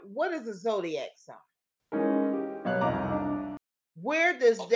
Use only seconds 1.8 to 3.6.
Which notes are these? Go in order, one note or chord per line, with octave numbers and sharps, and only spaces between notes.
E3 G#3 C#4 D#4 A#4
G4
B2 F#3 C#5 F5 F#6
C2 F2 D#4 D#5 A#5 D6
D4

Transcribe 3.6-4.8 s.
Where does Okay.